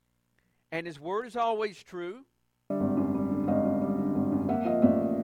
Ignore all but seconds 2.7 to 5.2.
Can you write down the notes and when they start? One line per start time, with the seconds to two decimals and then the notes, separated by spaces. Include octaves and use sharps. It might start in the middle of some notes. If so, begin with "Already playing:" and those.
Already playing: D3 G3 D5 E5
2.80 G#1
2.97 F#2
3.14 G3
3.31 D3
3.48 G#1 D#5 F5
3.65 F#2
3.81 G3
3.99 D3
4.15 G#1
4.32 F#2
4.49 A#3 E5 F#5
4.65 F3 D#5 F5
4.82 A1 D5 E5